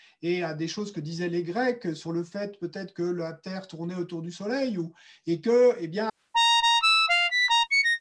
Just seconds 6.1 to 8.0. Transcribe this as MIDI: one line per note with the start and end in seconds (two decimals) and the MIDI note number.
6.34 6.59 82
6.62 6.80 82
6.82 7.06 88
7.08 7.29 77
7.30 7.48 95
7.49 7.62 82
7.70 7.81 97
7.84 7.93 94